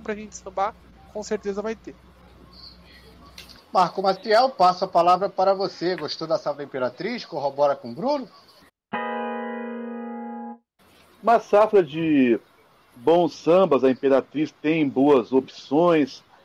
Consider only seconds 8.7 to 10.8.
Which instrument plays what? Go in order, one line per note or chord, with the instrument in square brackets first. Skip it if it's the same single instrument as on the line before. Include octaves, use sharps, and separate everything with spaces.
[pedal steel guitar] A#3 G#4 B4 C5 D#5